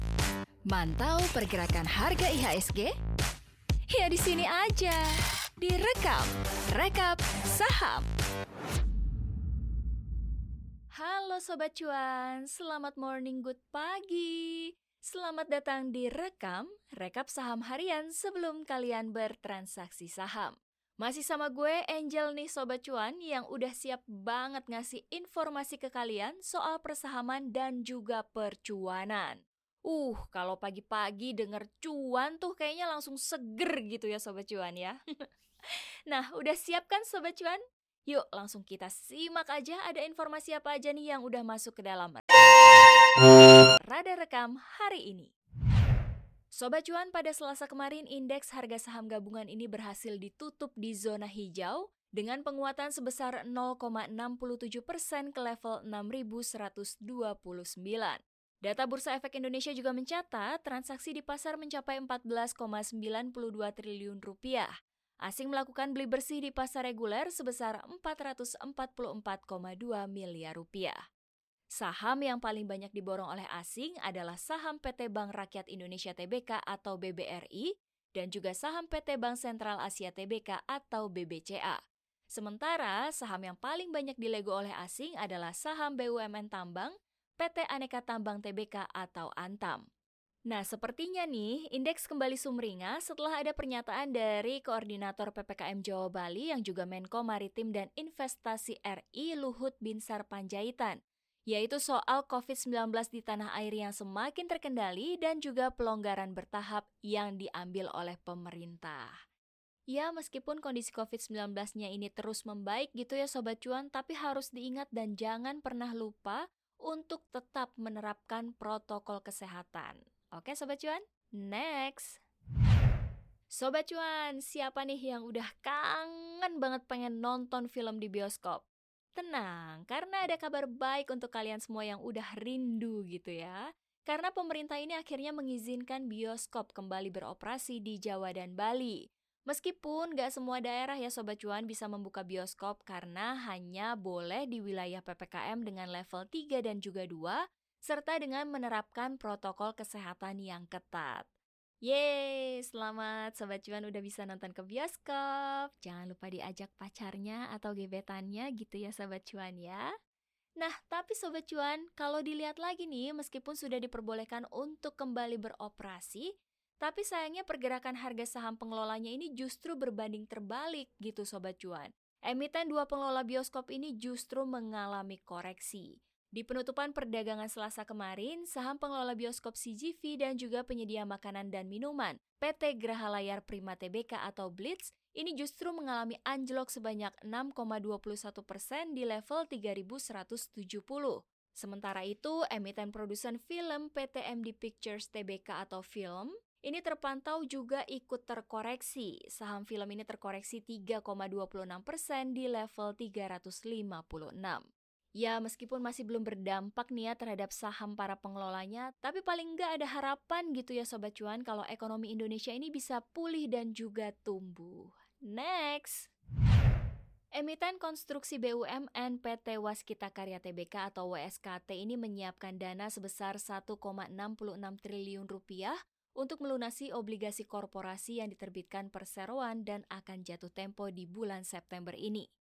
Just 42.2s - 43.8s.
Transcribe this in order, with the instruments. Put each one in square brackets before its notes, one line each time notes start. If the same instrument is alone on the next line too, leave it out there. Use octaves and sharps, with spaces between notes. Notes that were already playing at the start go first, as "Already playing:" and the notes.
[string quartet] C5 A#5
[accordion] C3 [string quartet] F6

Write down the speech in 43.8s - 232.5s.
radar rekam hari ini. Sobat cuan, pada Selasa kemarin indeks harga saham gabungan ini berhasil ditutup di zona hijau dengan penguatan sebesar 0,67 persen ke level 6.129. Data Bursa Efek Indonesia juga mencatat transaksi di pasar mencapai 14,92 triliun rupiah. Asing melakukan beli bersih di pasar reguler sebesar 444,2 miliar rupiah. Saham yang paling banyak diborong oleh asing adalah saham PT Bank Rakyat Indonesia Tbk atau BBRI dan juga saham PT Bank Sentral Asia Tbk atau BBCA. Sementara saham yang paling banyak dilego oleh asing adalah saham BUMN Tambang, PT Aneka Tambang Tbk atau Antam. Nah, sepertinya nih, indeks kembali sumringah setelah ada pernyataan dari Koordinator PPKM Jawa Bali yang juga Menko Maritim dan Investasi RI Luhut Binsar Panjaitan yaitu soal COVID-19 di tanah air yang semakin terkendali dan juga pelonggaran bertahap yang diambil oleh pemerintah. Ya, meskipun kondisi COVID-19-nya ini terus membaik gitu ya Sobat Cuan, tapi harus diingat dan jangan pernah lupa untuk tetap menerapkan protokol kesehatan. Oke Sobat Cuan, next! Sobat Cuan, siapa nih yang udah kangen banget pengen nonton film di bioskop? Tenang, karena ada kabar baik untuk kalian semua yang udah rindu gitu ya. Karena pemerintah ini akhirnya mengizinkan bioskop kembali beroperasi di Jawa dan Bali. Meskipun gak semua daerah ya Sobat Cuan bisa membuka bioskop karena hanya boleh di wilayah PPKM dengan level 3 dan juga 2, serta dengan menerapkan protokol kesehatan yang ketat. Yeay, selamat Sobat Cuan udah bisa nonton ke bioskop. Jangan lupa diajak pacarnya atau gebetannya gitu ya Sobat Cuan ya. Nah, tapi Sobat Cuan, kalau dilihat lagi nih, meskipun sudah diperbolehkan untuk kembali beroperasi, tapi sayangnya pergerakan harga saham pengelolanya ini justru berbanding terbalik gitu Sobat Cuan. Emiten dua pengelola bioskop ini justru mengalami koreksi. Di penutupan perdagangan Selasa kemarin, saham pengelola bioskop CGV dan juga penyedia makanan dan minuman PT Graha Layar Prima Tbk atau Blitz ini justru mengalami anjlok sebanyak 6,21 persen di level 3.170. Sementara itu, emiten produsen film PT MD Pictures Tbk atau Film ini terpantau juga ikut terkoreksi. Saham film ini terkoreksi 3,26 persen di level 356. Ya, meskipun masih belum berdampak nih ya terhadap saham para pengelolanya, tapi paling nggak ada harapan gitu ya Sobat Cuan kalau ekonomi Indonesia ini bisa pulih dan juga tumbuh. Next! Emiten konstruksi BUMN PT Waskita Karya Tbk atau WSKT ini menyiapkan dana sebesar 1,66 triliun rupiah untuk melunasi obligasi korporasi yang diterbitkan perseroan dan akan jatuh tempo di bulan September ini.